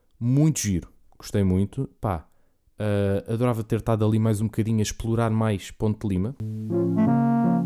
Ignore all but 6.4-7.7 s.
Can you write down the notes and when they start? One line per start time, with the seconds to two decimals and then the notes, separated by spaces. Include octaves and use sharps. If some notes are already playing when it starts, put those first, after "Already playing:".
Already playing: A2
6.70 F3 C#4 F4
6.97 A3
7.06 C#3 A#3
7.44 F3 C#4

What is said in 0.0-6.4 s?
muito giro gostei muito. Pá, uh, adorava ter estado ali mais um bocadinho a explorar mais Ponte Lima.